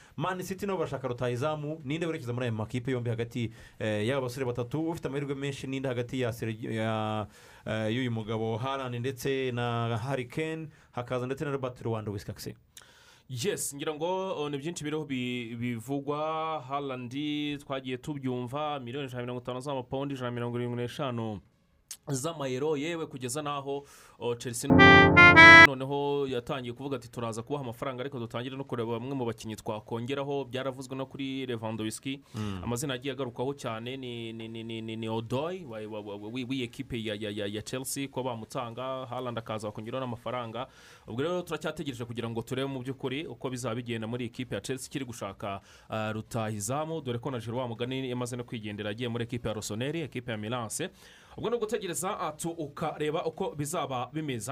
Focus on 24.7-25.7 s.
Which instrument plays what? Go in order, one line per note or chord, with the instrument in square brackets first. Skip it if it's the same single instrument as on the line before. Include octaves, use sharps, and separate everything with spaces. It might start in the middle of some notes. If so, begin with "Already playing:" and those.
Already playing: [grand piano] G1 F2 C3 F3
[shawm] G4
F4
E4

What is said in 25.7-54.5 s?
noneho yatangiye kuvuga ati turaza kubaha amafaranga ariko dutangire no kureba bamwe mu bakinnyi twakongeraho. Byaravuzwe no kuri levandowski Mm. amazina yagiye agarukwaho cyane ni ni ni ni ni ni odoy wa- wa- wa- wi- w'iyi ekipe ya ya ya ya chelsea ko bamutanga harandi akaza bakongeraho n'amafaranga. Ubwo rero turacyategereje kugira ngo turebe mu by'ukuri uko bizaba bigenda muri ekipe ya chelsea ikiri gushaka rutahizamu. Dore ko na jiro wa mugani yamaze no kwigendera agiye muri ekipe ya rosoneri ekipe ya milanse ubwo ni ugutegereza uh, tu ukareba uko bizaba bimeze.